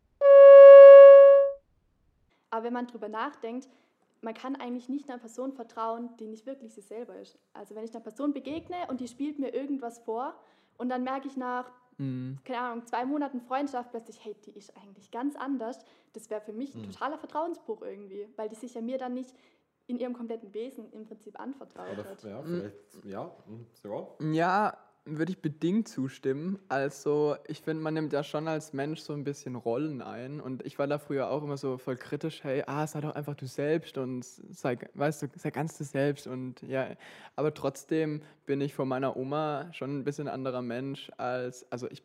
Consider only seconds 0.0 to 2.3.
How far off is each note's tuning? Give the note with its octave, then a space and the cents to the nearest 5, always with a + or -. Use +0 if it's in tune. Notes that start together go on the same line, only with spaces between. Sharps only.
C#5 +5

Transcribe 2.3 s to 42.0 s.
Aber wenn man drüber nachdenkt, man kann eigentlich nicht einer Person vertrauen, die nicht wirklich sie selber ist. Also, wenn ich einer Person begegne und die spielt mir irgendwas vor und dann merke ich nach, keine Ahnung, zwei Monaten Freundschaft plötzlich, hey, die ist eigentlich ganz anders, das wäre für mich ein totaler Vertrauensbruch irgendwie, weil die sich ja mir dann nicht in ihrem kompletten Wesen im Prinzip anvertraut Oder, hat. ja, vielleicht, ja, hm, so. Ja, würde ich bedingt zustimmen. Also, ich finde, man nimmt ja schon als Mensch so ein bisschen Rollen ein. Und ich war da früher auch immer so voll kritisch, hey, ah, sei doch einfach du selbst und sei, weißt du, sei ganz du selbst. Und ja, aber trotzdem bin ich von meiner Oma schon ein bisschen anderer Mensch als, also ich